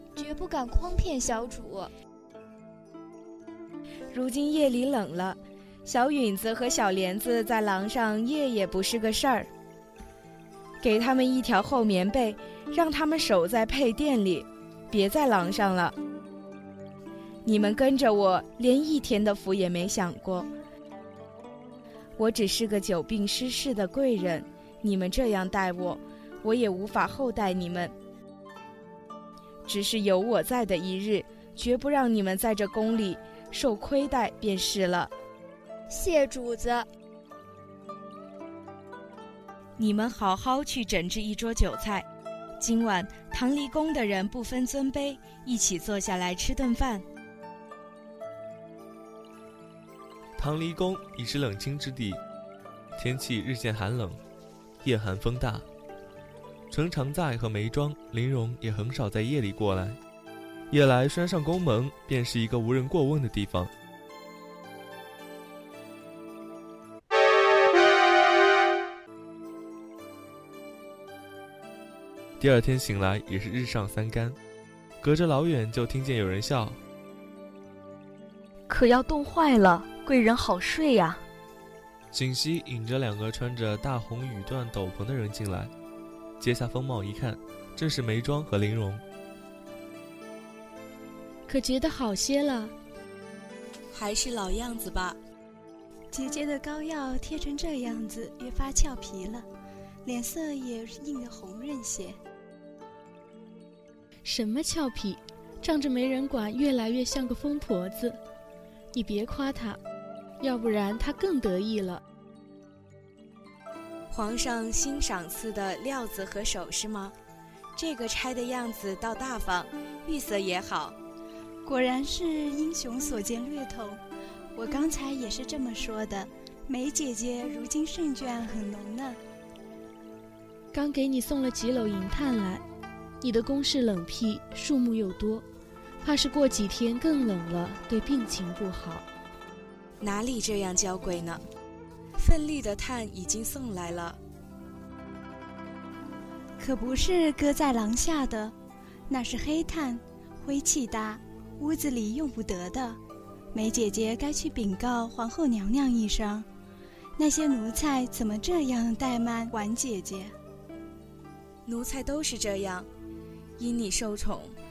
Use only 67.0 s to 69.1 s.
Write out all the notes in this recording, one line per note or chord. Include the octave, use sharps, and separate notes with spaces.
G4 A4 C#5 D#5
F4 G4 D#5 F#5 G5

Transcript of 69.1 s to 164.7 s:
第二天醒来也是日上三竿，隔着老远就听见有人笑。可要冻坏了，贵人好睡呀。锦溪引着两个穿着大红羽缎斗篷的人进来，揭下风帽一看，正是眉庄和玲珑。可觉得好些了？还是老样子吧。姐姐的膏药贴成这样子，越发俏皮了，脸色也映得红润些。什么俏皮？仗着没人管，越来越像个疯婆子。你别夸她，要不然她更得意了。皇上新赏赐的料子和首饰吗？这个钗的样子倒大方，玉色也好。果然是英雄所见略同。我刚才也是这么说的。梅姐姐如今胜券很浓呢。刚给你送了几篓银炭来。你的宫室冷僻，树木又多，怕是过几天更冷了，对病情不好。哪里这样娇贵呢？奋力的炭已经送来了，可不是搁在廊下的，那是黑炭，灰气大，屋子里用不得的。梅姐姐该去禀告皇后娘娘一声，那些奴才怎么这样怠慢婉姐姐？奴才都是这样。因你受宠，